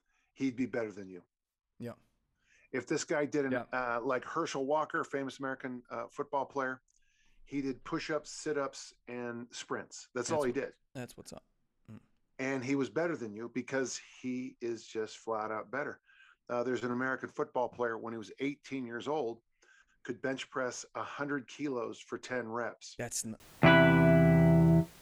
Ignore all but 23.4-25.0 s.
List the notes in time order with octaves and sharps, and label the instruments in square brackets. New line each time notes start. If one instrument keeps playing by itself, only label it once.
[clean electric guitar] E2 C3 E4 B4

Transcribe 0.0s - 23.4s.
he'd be better than you. Yeah. If this guy did an Yeah. uh, like Herschel Walker, famous American uh, football player, he did push-ups, sit-ups, and sprints. That's, all he did, That's what's up. And he was better than you because he is just flat out better. Uh, there's an American football player when he was 18 years old, could bench press 100 kilos for 10 reps That's